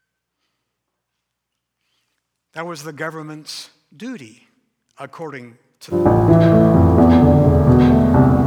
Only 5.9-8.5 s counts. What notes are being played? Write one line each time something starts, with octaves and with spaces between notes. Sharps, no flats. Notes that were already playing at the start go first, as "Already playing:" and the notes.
Already playing: G2 F3
A1
E3
A3
F2
E2
D3
E1
B2
A3
C2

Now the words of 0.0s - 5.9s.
That was the government's duty according to